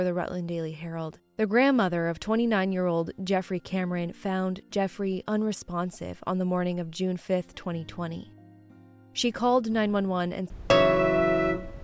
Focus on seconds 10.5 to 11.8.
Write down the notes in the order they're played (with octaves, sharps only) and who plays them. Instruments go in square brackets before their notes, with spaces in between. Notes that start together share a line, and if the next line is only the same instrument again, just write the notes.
[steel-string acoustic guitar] C#3 E3 [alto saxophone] F#3 [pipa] D#4 C#5 [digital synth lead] E5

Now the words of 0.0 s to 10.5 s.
the Rutland Daily Herald, the grandmother of 29 year old Jeffrey Cameron found Jeffrey unresponsive on the morning of June 5, 2020. She called 911 and